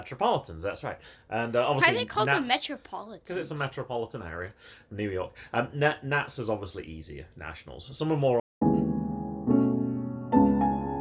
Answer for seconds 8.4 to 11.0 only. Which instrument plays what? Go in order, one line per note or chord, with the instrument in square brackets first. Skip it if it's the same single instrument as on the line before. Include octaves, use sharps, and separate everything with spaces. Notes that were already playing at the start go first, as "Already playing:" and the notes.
[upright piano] D#2 C#3 E3 G#3 B3 G#5
B2 A3 C#4
C#2 C#3 G#3 B3 A5
G#5